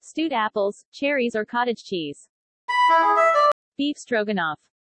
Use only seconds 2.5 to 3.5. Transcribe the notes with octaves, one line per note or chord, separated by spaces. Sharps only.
B5
E4
G#4
E5
D5